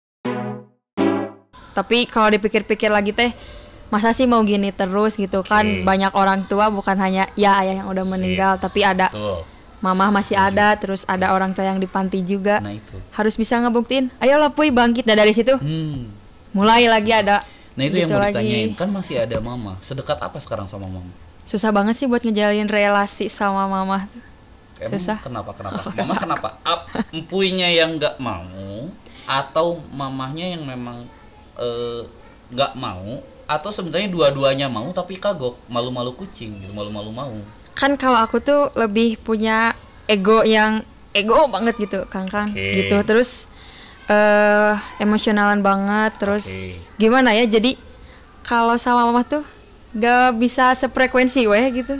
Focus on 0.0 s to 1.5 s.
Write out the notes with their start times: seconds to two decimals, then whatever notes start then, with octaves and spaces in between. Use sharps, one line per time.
0.25 B2 G#3 B3
0.97 G#2 G3 C#4 E4 G4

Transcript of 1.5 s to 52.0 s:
tapi kalau dipikir-pikir lagi teh masa sih mau gini terus gitu kan banyak orang tua bukan hanya ya ayah yang udah Sip. meninggal tapi ada Tuh. mamah masih ada terus ada orang tua yang di panti juga Nah itu. harus bisa ngebuktiin ayolah puy bangkit Nah, dari situ Hmm. mulai lagi ada Nah itu yang gitu mau lagi. ditanyain. Kan masih ada mama. Sedekat apa sekarang sama mama? susah banget sih buat ngejalin relasi sama mama Emang Susah. Kenapa? Kenapa? Mama kenapa? Ap, empuinya yang nggak mau atau mamahnya yang memang eh, nggak mau atau sebenarnya dua-duanya mau tapi kagok malu-malu kucing gitu malu-malu mau. Kan kalau aku tuh lebih punya ego yang ego banget gitu kang kang Oke. gitu. Terus eh emosionalan banget terus gimana ya jadi kalau sama mama tuh gak bisa sefrekuensi weh gitu.